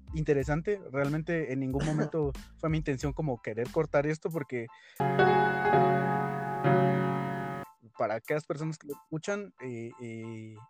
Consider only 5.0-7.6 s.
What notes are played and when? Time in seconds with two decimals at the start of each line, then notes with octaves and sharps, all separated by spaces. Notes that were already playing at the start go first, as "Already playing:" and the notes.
Already playing: C#3 F#3 G#4
5.19 F#4
5.27 G#4
5.65 G#4
5.73 C#3 F#3 F#4
6.64 C#3 F#3